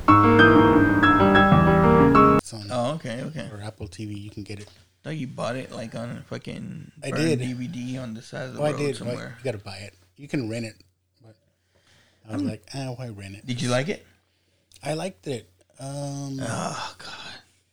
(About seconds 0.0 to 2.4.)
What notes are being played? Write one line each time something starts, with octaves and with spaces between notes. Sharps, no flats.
G#2 C#6 E6
A#3
E3 D#6 G6
G#2
G2
G2
G2 E6 G#6
G3
G3 E6 G#6
E2
G3
A#3
C#3
G#3 C#6 E6